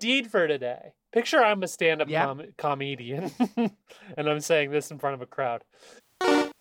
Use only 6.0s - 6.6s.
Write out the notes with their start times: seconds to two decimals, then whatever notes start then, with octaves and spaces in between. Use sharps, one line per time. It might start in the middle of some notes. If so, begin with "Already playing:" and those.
6.21 F#4
6.24 A#4
6.28 D4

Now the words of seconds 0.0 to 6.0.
deed for today. Picture I'm a stand-up Yeah. com- comedian, and I'm saying this in front of a crowd.